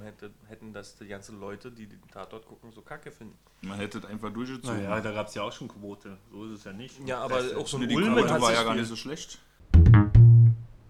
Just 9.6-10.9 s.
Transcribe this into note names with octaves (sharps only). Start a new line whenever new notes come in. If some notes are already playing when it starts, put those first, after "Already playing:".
E2
A#2
G#2
A#2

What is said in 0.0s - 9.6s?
hätte, hätten, dass die ganzen Leute, die den Tatort gucken, so kacke finden. Man hätte es einfach durchgezogen. Naja, da gab es ja auch schon Quote. So ist es ja nicht. Ja, aber auch so ein die Ulmen Quote war ja gar nicht so schlecht.